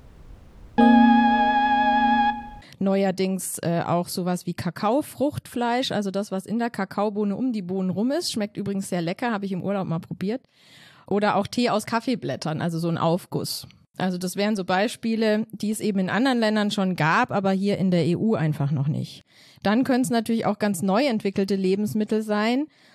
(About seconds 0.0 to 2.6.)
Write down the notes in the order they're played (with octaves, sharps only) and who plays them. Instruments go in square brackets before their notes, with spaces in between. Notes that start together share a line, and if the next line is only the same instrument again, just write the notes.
[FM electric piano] A#3 C4 D#5 [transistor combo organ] G#5